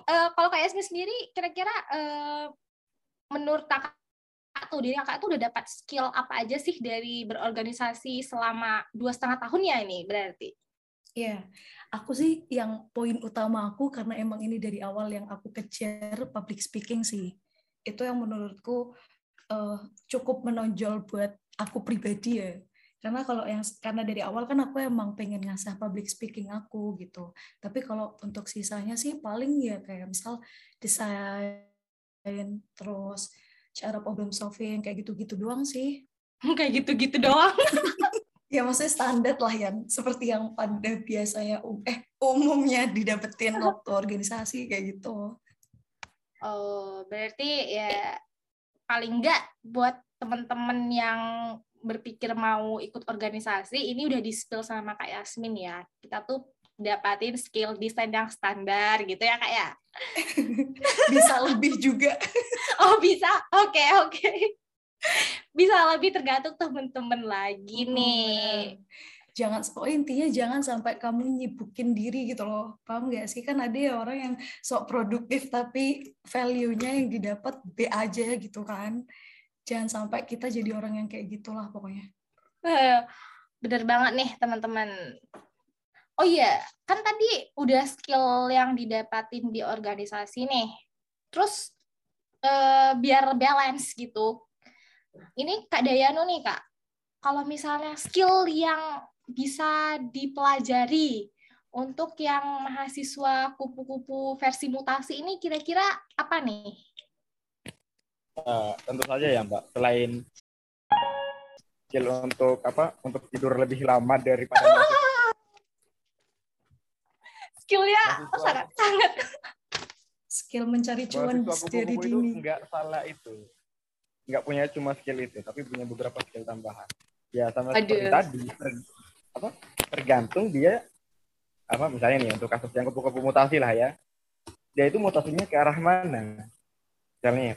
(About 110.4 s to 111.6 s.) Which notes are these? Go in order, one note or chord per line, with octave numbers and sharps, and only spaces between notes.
G#5
A#5
C#5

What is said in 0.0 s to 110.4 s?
uh, kalau kayak Yasmin sendiri, kira-kira uh, menurut kakak tuh diri kakak tuh udah dapat skill apa aja sih dari berorganisasi selama dua setengah tahun ya ini berarti? Iya, yeah. aku sih yang poin utama aku karena emang ini dari awal yang aku kejar public speaking sih. Itu yang menurutku uh, cukup menonjol buat aku pribadi ya karena kalau yang karena dari awal kan aku emang pengen ngasah public speaking aku gitu tapi kalau untuk sisanya sih paling ya kayak misal desain terus cara problem solving kayak gitu-gitu doang sih. Kayak gitu-gitu doang. Ya maksudnya standar lah ya seperti yang pada biasanya um, eh umumnya didapetin waktu organisasi kayak gitu. Oh berarti ya paling enggak buat teman-teman yang berpikir mau ikut organisasi ini udah di spill sama Kak Yasmin ya. Kita tuh dapatin skill desain yang standar gitu ya Kak ya. bisa lebih juga. oh, bisa. Oke, okay, oke. Okay. Bisa lebih tergantung temen-temen lagi nih. Jangan oh intinya jangan sampai kamu nyibukin diri gitu loh. Paham gak sih? Kan ada ya orang yang sok produktif tapi value-nya yang didapat B aja gitu kan jangan sampai kita jadi orang yang kayak gitulah pokoknya eh, bener banget nih teman-teman oh iya kan tadi udah skill yang didapatin di organisasi nih terus eh, biar balance gitu ini kak Dayano nih kak kalau misalnya skill yang bisa dipelajari untuk yang mahasiswa kupu-kupu versi mutasi ini kira-kira apa nih uh, tentu saja ya Mbak. Selain